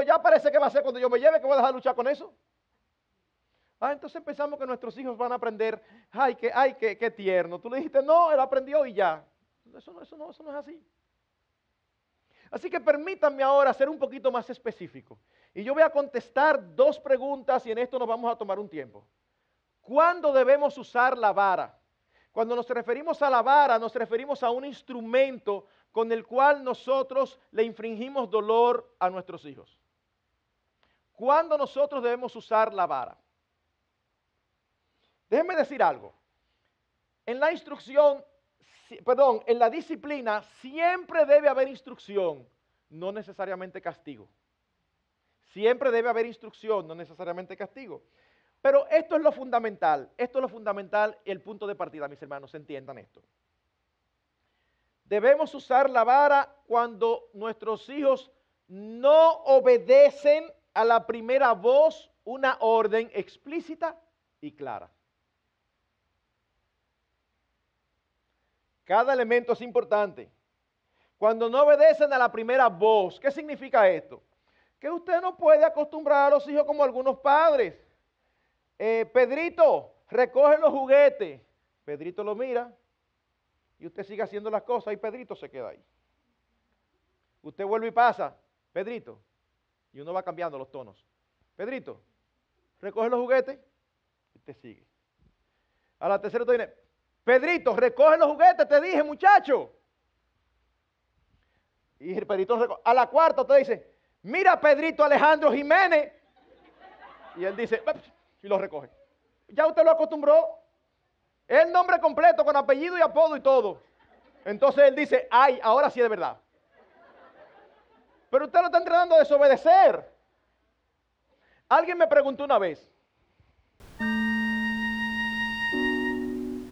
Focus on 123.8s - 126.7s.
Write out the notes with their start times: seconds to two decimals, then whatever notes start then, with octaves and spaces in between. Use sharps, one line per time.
124.00 A3 A#5 G6
125.72 B3 D4 F#4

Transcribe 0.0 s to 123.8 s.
ya parece que va a ser cuando yo me lleve que voy a dejar de luchar con eso. Ah, entonces pensamos que nuestros hijos van a aprender, ay, que, ay, qué, qué tierno. Tú le dijiste, no, él aprendió y ya. Eso no, eso, no, eso no es así. Así que permítanme ahora ser un poquito más específico. Y yo voy a contestar dos preguntas y en esto nos vamos a tomar un tiempo. ¿Cuándo debemos usar la vara? Cuando nos referimos a la vara, nos referimos a un instrumento con el cual nosotros le infringimos dolor a nuestros hijos. ¿Cuándo nosotros debemos usar la vara? Déjenme decir algo. En la instrucción, perdón, en la disciplina siempre debe haber instrucción, no necesariamente castigo. Siempre debe haber instrucción, no necesariamente castigo. Pero esto es lo fundamental, esto es lo fundamental, el punto de partida, mis hermanos, entiendan esto. Debemos usar la vara cuando nuestros hijos no obedecen a la primera voz una orden explícita y clara. Cada elemento es importante. Cuando no obedecen a la primera voz, ¿qué significa esto? Que usted no puede acostumbrar a los hijos como algunos padres. Eh, Pedrito, recoge los juguetes. Pedrito lo mira y usted sigue haciendo las cosas y Pedrito se queda ahí. Usted vuelve y pasa, Pedrito, y uno va cambiando los tonos. Pedrito, recoge los juguetes y usted sigue. A la tercera usted viene, Pedrito, recoge los juguetes, te dije, muchacho. Y Pedrito A la cuarta te dice, mira Pedrito Alejandro Jiménez. Y él dice, y lo recoge. Ya usted lo acostumbró. El nombre completo con apellido y apodo y todo. Entonces él dice, ay, ahora sí es verdad. Pero usted lo está entrenando a desobedecer. Alguien me preguntó una vez,